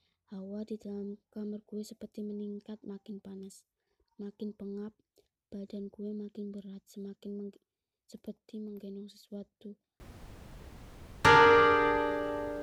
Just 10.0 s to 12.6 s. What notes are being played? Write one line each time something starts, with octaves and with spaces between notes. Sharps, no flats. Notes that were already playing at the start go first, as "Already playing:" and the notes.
D4 G4 G#4 A#4 D5